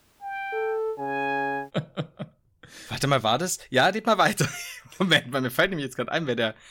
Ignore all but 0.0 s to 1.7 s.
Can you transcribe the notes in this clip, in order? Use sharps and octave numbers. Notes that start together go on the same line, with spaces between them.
G5
A4
C#3 G#5